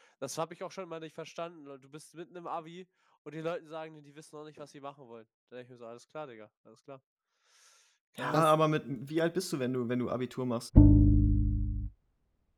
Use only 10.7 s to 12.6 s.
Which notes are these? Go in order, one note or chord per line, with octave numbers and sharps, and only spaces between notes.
D#1 G#1 G#2 D4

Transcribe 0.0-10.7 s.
das habe ich auch schon mal nicht verstanden. Du bist mitten im Abi und die Leute sagen die wissen noch nicht, was sie machen wollen. Da denke ich mir so: „Alles klar, Digga, alles klar.“ Ja, aber mit wie alt bist du, wenn du wenn du Abitur machst?